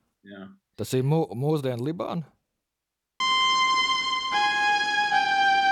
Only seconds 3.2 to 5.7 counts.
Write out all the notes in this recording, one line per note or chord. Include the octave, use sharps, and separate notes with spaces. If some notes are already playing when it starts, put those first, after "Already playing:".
Already playing: C6
G#5
G5